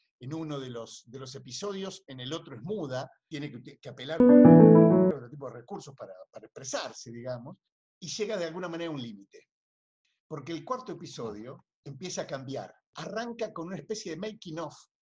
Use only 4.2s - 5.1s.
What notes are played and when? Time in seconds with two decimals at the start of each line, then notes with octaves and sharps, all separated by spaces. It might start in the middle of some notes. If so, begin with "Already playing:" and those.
Already playing: B3
4.29 D4
4.45 E3
4.59 A3
4.75 E4
4.90 F#3